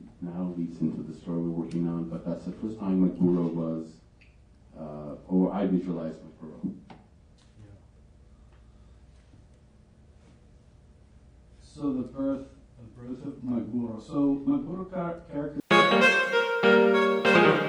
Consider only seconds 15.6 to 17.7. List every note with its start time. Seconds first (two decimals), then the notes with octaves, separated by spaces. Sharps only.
15.70 F3 G#3 C#5
15.91 G3 A#3
16.01 C5
16.32 A#4
16.63 G3 A#3 A#4
16.94 C#5
17.25 G3 A#3 C5
17.35 F3 G#3
17.45 D#3 G3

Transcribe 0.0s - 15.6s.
now leads into the story we're working on, but that's the first time Magburo was, uh, or I visualized Magburo. So the birth, the birth of Magburo. So Magburo char- character